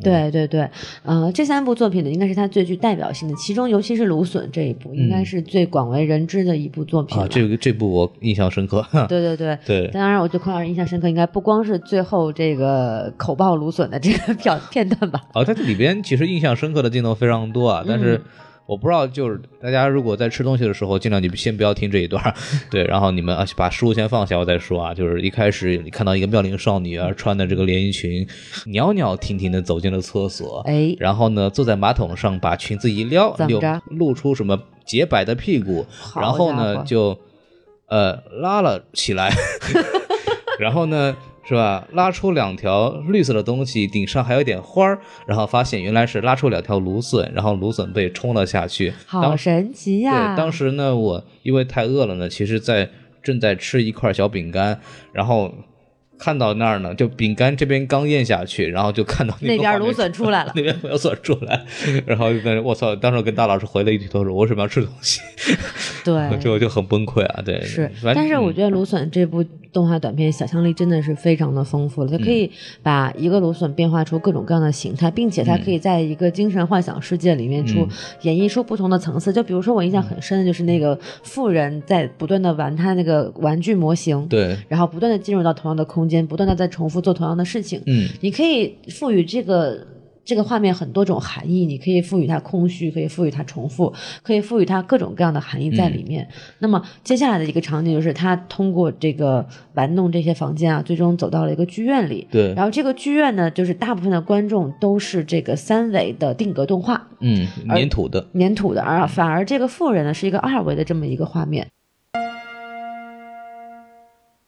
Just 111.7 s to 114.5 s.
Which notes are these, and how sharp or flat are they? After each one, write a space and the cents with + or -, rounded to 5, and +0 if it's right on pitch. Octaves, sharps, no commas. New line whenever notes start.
A#3 +0 F5 +0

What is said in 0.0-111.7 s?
对对对，呃，这三部作品呢，应该是他最具代表性的，其中尤其是《芦笋》这一部，应该是最广为人知的一部作品了。啊，这个这部我印象深刻。对 对对。对，当然，我对孔老师印象深刻，应该不光是最后这个口爆芦笋的这个 片片段吧？啊，在这里边其实印象深刻的镜头非常多啊，但是。我不知道，就是大家如果在吃东西的时候，尽量就先不要听这一段儿，对，然后你们啊把食物先放下，我再说啊。就是一开始你看到一个妙龄少女啊，穿的这个连衣裙，袅袅婷婷的走进了厕所，哎，然后呢坐在马桶上，把裙子一撩，就怎么着露出什么洁白的屁股，然后呢就呃拉了起来，然后呢。是吧？拉出两条绿色的东西，顶上还有点花儿，然后发现原来是拉出两条芦笋，然后芦笋被冲了下去。好神奇呀！对，当时呢，我因为太饿了呢，其实在正在吃一块小饼干，然后看到那儿呢，就饼干这边刚咽下去，然后就看到那边芦笋出来了 那边芦笋出来，然后那我操！当时跟大老师回了一句，他说我为什么要吃东西？对，这我就很崩溃啊！对，是，但是我嗯觉得芦笋这部动画短片想象力真的是非常的丰富了，它可以把一个芦笋变化出各种各样的形态，并且它可以在一个精神幻想世界里面出、嗯演绎出不同的层次。就比如说我印象很深的就是那个富人在不断的玩他那个玩具模型，对，然后不断的进入到同样的空间，不断的在重复做同样的事情。嗯，你可以赋予这个这个画面很多种含义，你可以赋予它空虚，可以赋予它重复，可以赋予它各种各样的含义在里面。那么接下来的一个场景就是他通过这个玩弄这些房间啊，最终走到了一个剧院里。对，然后这个剧院呢，就是大部分的观众都是这个三维的定格动画，嗯，粘土的，粘土的，而反而这个富人呢是一个二维的这么一个画面。